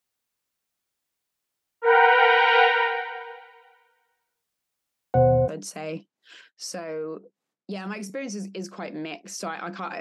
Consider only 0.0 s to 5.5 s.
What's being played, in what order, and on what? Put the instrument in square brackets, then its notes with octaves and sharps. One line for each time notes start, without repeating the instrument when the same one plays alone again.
[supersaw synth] A#4 B4 F#5 G5 A#5
[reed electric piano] D#2 B2 F#5 [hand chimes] C5